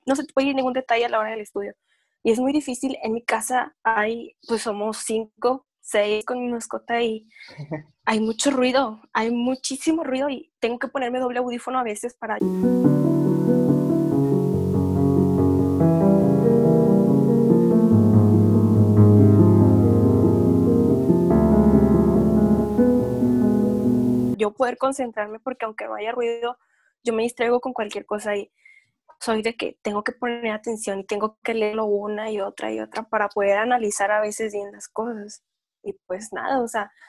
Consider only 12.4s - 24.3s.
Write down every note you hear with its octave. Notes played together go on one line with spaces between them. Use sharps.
F#3
B3
D3
E4
F#3
B3
D3
E4
C#3
F#3
F#2
F#2
C#3
F#3
F#2
F#2
E3
G3
C#3
A#3
E3
G3
C#3
A#3
F3
A3
G#2
G#2
F3
A3
G#2
G#2
C3
F3
F2
A#3
C3
F3
F2
A#3
C3
F3
D2
G#3
C3
F3
D2
G#3
G#3
B3
B2
B2
G#3
B3
B2
B2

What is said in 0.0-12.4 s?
no se puede ir ningún detalle a la hora del estudio. Y es muy difícil, en mi casa hay, pues somos cinco, seis con mi mascota y hay mucho ruido, hay muchísimo ruido y tengo que ponerme doble audífono a veces para